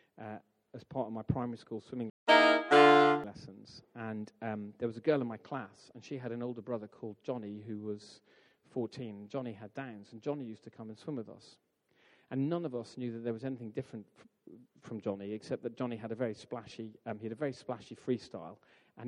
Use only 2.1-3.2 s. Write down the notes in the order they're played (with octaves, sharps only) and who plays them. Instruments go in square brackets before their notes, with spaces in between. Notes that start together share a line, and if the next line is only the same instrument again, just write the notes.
[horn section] A#3 D#4 E4 G#4 A#4
D3 F4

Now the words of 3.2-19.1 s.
lessons. And um, there was a girl in my class, and she had an older brother called Johnny who was 14. Johnny had Downs, and Johnny used to come and swim with us. And none of us knew that there was anything different f- from Johnny, except that Johnny had a very splashy, um, he had a very splashy freestyle, and